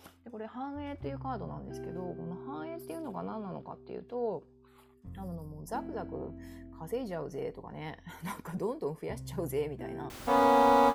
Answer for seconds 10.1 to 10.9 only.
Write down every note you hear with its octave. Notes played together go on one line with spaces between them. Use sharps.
A#3 B3 C#4